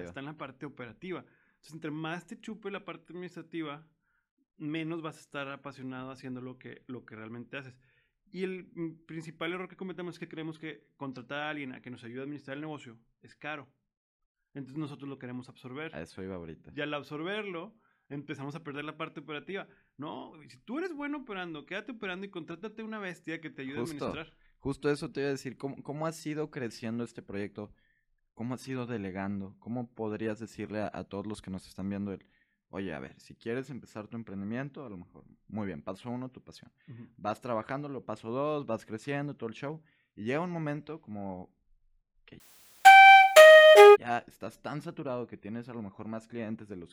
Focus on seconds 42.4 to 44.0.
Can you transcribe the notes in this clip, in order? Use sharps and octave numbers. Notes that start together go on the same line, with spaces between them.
G5
D#5
G#4